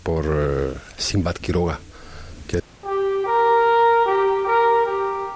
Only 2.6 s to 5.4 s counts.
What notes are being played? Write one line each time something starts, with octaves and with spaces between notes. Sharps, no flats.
G4
A#4
G4
A#4
G4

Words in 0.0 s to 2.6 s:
por eh, Simbat Quiroga, que